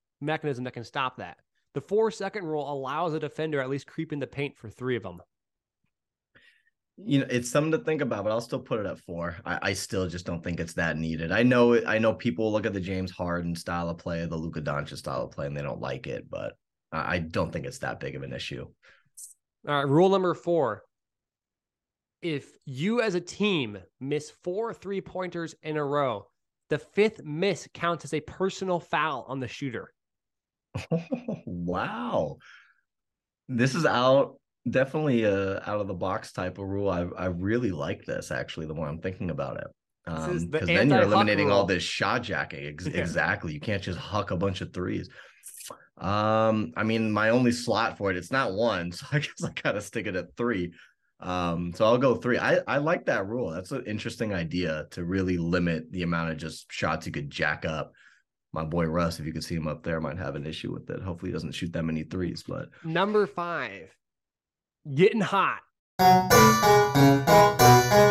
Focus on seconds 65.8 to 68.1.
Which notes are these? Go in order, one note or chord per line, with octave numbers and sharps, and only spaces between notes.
F#3
A2 B4 D5
G#3
C#3
E3 G#3
B2 B4 D5
G#3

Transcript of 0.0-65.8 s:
mechanism that can stop that. The four second rule allows a defender at least creep in the paint for three of them. You know, it's something to think about, but I'll still put it at four. I, I still just don't think it's that needed. I know, I know people look at the James Harden style of play, the Luka Doncic style of play, and they don't like it, but I don't think it's that big of an issue. All right, rule number four: if you as a team miss four three pointers in a row, the fifth miss counts as a personal foul on the shooter. Oh, wow. This is out definitely a out of the box type of rule. I I really like this actually, the more I'm thinking about it. Is Um, the because then you're eliminating all this shot jacking. Ex- Yeah. Exactly. You can't just huck a bunch of threes. Um, I mean, my only slot for it, it's not one, so I guess I gotta stick it at three. Um, so I'll go three. I, I like that rule. That's an interesting idea to really limit the amount of just shots you could jack up. My boy Russ, if you could see him up there, might have an issue with it. Hopefully, he doesn't shoot that many threes. But Number five, getting hot.